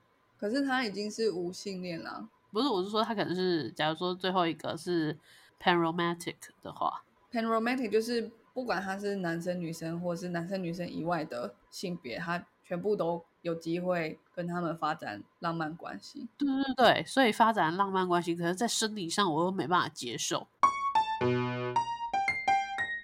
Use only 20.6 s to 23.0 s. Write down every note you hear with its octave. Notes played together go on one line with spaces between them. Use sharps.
C#6
A5
B2
A#5
G5
C7
G5
A#6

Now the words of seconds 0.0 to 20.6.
可是他已经是无性恋了。不是，我是说他可能是，假如说最后一个是 panromantic 的话，Panromantic 就是不管他是男生女生，或是男生女生以外的性别，他全部都有机会跟他们发展浪漫关系。对对对，所以发展浪漫关系，可是在生理上我又没办法接受。